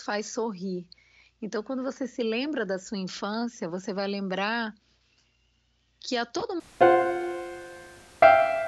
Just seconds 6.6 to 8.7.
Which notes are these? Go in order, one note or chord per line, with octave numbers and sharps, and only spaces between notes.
F4 C5 F#5
E5 F5 G5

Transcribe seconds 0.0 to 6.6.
faz sorrir. Então, quando você se lembra da sua infância, você vai lembrar que a todo